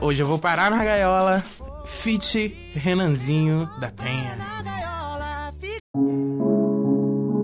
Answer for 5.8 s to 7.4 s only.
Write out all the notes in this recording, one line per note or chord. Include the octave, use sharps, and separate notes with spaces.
C#3
G#3 C#4 E4
C#3
G#3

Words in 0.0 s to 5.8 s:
Hoje eu vou parar na gaiola. Fit Renanzinho da Penha.